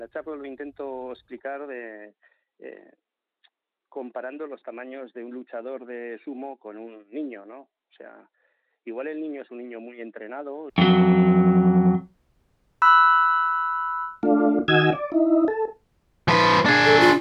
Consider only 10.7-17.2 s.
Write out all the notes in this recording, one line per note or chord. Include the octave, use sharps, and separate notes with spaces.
F2 F#3
B5 E6 F#6
A3 D4 F4
D#3 F#4 D#5 G#5 E6 G#6
D5
D#4 E4
A4
F3 B4
D4 G#4
A4
F4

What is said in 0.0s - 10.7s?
la charla lo intento explicar de eh, comparando los tamaños de un luchador de sumo con un niño, ¿no? O sea, igual el niño es un niño muy entrenado